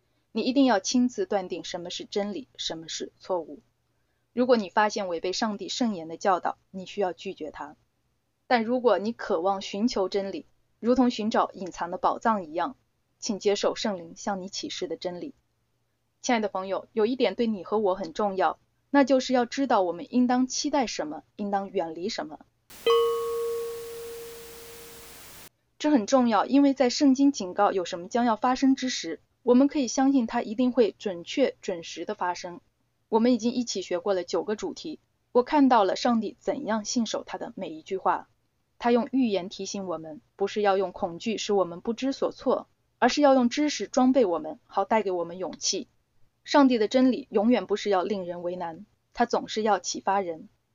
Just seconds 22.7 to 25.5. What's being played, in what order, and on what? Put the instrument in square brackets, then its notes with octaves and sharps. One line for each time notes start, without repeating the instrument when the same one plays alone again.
[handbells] A#4 C#6